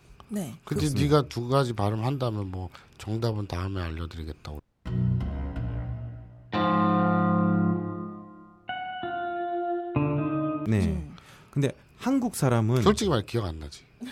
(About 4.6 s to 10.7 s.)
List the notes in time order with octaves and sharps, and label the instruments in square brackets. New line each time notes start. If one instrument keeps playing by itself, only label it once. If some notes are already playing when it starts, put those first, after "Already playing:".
[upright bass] B1 F#2
C#2
A#1
[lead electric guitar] G#2 F3
[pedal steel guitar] F#5
F4
D3
D#4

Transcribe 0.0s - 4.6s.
네. 근데 네가 두 가지 발음한다면 뭐 정답은 다음에 알려드리겠다고.